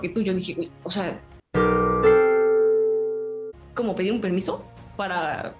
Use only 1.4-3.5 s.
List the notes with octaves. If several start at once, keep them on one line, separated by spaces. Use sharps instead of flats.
B1 G4 A#4 D6
C4 A4 G5 F6 C7